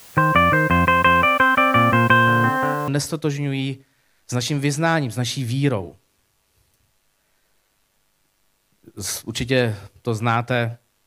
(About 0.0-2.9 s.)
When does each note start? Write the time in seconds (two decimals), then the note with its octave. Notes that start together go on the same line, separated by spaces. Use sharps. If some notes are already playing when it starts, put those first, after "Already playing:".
0.17 D#3 C5
0.35 F2 D5
0.52 D#3 C5
0.70 F2 C5
0.87 F2 C5
1.04 F2 C5
1.22 C4 D5
1.40 C4 C5
1.57 C4 D5
1.74 A#2 D5
1.92 A#2 C5
2.10 A#2 C5
2.27 D3
2.44 C4
2.63 D3